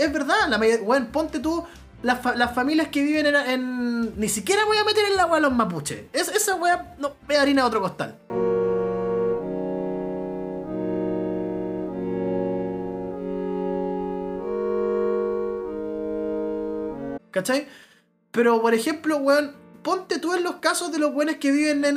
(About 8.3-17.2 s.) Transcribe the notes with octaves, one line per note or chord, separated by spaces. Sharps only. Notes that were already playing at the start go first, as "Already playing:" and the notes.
Already playing: A#2 F#3 A#3 F#4 A#4
D#3 F#3 C#4
A#2 F#3 D#4
A#2 F#3 C#4
F#3 C#4 G#4
G#3 F#4 A#4
G#3 D#4 A#4
C#3 A#3 C#4